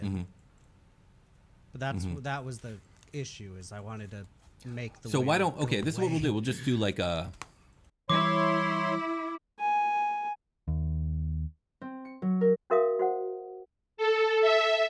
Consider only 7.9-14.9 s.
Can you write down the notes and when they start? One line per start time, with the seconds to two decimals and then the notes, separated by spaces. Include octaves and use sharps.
8.10 E3 G3 E4 C#5 C6 D6
9.59 G#5
10.68 D#2
11.81 C4
12.05 C#7
12.22 F#3
12.41 A#4
12.70 C#4 F#4 A#4 E5 F5 D#6
12.99 F#4 C5 F#5
13.97 A4
14.42 E5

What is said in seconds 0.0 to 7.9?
Mm-hmm. But that's that was the issue is I wanted to make the. So why don't okay? This is what we'll do. We'll just do like a